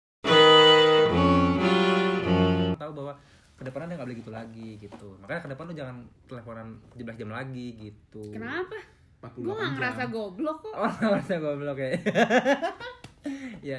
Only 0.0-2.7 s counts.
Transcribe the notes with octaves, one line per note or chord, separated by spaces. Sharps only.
D#3 B4
F2 C#4
F#3 G3 F4
F#2 F3